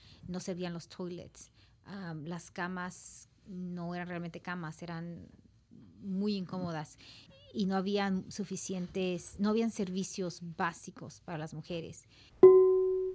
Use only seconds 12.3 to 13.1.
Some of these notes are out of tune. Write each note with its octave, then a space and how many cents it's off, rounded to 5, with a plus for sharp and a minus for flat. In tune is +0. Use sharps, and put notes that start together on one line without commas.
F#4 +20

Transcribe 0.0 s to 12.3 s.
no servían los toilets, las camas no eran realmente camas, eran muy incómodas y no habían suficientes, no habían servicios básicos para las mujeres.